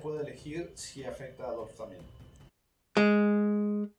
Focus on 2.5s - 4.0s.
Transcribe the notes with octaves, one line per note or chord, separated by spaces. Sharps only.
G#3